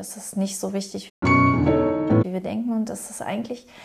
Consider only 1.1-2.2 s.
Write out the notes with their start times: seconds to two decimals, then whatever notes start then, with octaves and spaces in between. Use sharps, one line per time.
1.22 F#2 B2 C#6 C#7
1.53 E2 D3
1.66 D#4 A4 C#5
2.10 A2 E3 B3